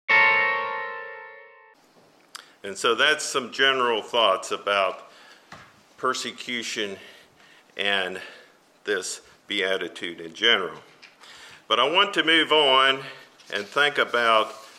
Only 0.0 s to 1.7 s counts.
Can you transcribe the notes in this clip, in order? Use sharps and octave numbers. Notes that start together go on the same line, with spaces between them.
A4 A#4 C5 C#5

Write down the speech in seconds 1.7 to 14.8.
And so that's some general thoughts about persecution and this beatitude in general. But I want to move on and think about